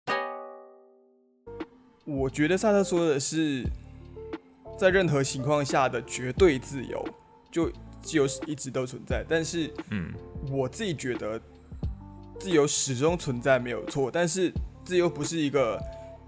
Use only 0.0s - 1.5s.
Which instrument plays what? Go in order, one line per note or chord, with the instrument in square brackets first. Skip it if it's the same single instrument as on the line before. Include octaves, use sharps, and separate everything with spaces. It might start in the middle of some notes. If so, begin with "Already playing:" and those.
[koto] B3 G4 C#5 D#5 F#5 G#5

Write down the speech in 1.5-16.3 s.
我觉得萨特说的是，在任何情况下的绝对自由，就自由是一直都存在。但是，嗯，我自己觉得自由始终存在没有错，但是自由不是一个